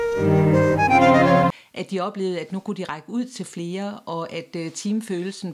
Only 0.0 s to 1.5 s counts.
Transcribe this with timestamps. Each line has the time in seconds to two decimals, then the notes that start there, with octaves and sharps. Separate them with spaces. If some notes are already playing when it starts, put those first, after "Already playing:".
Already playing: A#4
0.17 G2 D#3 G3
0.52 C5
0.77 G#5
0.88 C#3 F3 C4 F4 G5
1.00 F5
1.13 D#5
1.24 C#5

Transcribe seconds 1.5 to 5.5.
At de oplevede, at nu kunne de række ud til flere, og at øh, teamfølelsen